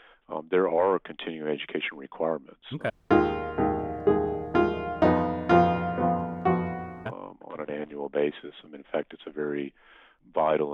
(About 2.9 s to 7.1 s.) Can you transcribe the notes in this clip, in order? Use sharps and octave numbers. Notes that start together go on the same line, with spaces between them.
D#2 D#3 G#3 F4
D#2 D#3 G#3
D#2 D#3 G#3 G#4
D#2 D#3 G#3 F4
F2 F3 B3 D#4
F2 F3 B3 F4
F2 F3 B3
F2 F3 B3 F#4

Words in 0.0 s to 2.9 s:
Um, there are continuing education requirements okay.